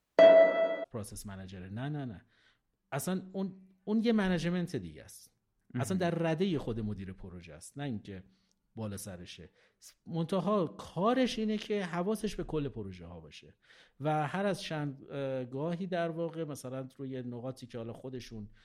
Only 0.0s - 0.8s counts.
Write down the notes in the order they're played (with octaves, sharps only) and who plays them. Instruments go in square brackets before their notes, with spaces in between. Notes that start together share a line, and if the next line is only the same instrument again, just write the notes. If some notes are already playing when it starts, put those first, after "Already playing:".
[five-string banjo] E5